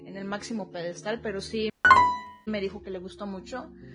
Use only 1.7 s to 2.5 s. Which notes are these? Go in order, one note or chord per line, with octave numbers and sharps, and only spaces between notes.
F#6
C6
B5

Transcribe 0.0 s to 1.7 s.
en el máximo pedestal, pero sí